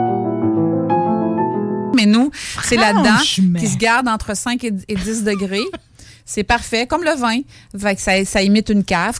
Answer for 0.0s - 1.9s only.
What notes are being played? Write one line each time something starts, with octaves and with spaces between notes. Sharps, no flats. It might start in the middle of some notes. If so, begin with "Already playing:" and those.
Already playing: A#2 F#5
G3
E4
A2
E3
C4
F3 G#5
A3
E4
B2 A5
G#3
B2